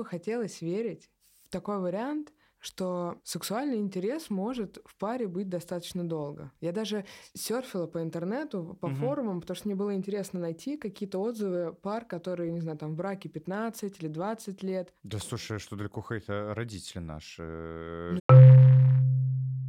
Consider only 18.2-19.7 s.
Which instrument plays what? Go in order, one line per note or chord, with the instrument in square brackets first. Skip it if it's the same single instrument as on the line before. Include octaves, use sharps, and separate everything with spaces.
[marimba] C3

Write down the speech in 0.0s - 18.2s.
хотелось верить в такой вариант, что сексуальный интерес может в паре быть достаточно долго. Я даже серфила по интернету, по угу. форумам, потому что мне было интересно найти какие-то отзывы пар, которые, не знаю, там в браке 15 или 20 лет. Да слушай, что далеко ходить, родители наши. Ну,